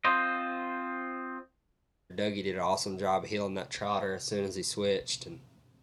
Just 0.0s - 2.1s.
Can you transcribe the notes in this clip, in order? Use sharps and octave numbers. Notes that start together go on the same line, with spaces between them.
C4 F4 C5 D#5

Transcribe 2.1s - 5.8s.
Dougie did an awesome job heeling that trotter as soon as he switched, and